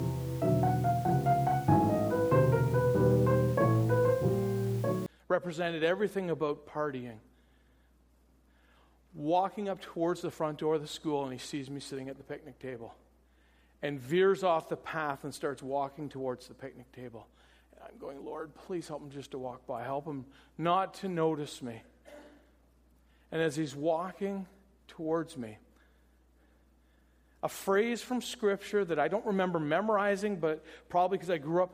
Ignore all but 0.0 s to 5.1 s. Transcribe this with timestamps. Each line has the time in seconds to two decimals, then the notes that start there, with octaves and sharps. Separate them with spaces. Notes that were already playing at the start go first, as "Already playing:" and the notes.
Already playing: E2 C3 F3
0.42 E1 D#2 D3 F#3 E5
0.63 F#5
0.84 F5
1.05 C#2 C3 F3 F#5
1.26 F5
1.47 F#5
1.68 A1 G#2 D#3 F#3 A3 G#5
1.89 D#5
2.10 B4
2.31 E1 D2 C3 C5
2.52 A#4
2.74 B4
2.94 E1 D#2 D#3 G3 B4
3.26 C5
3.57 A#1 A2 E3 A3 C#5
3.89 B4
4.05 C5
4.21 A#1 A#2 G3
4.84 D#3 F#3 A3 C#5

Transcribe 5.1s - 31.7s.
represented everything about partying. Walking up towards the front door of the school, and he sees me sitting at the picnic table and veers off the path and starts walking towards the picnic table. I'm going, Lord, please help him just to walk by. Help him not to notice me. And as he's walking towards me, a phrase from Scripture that I don't remember memorizing, but probably because I grew up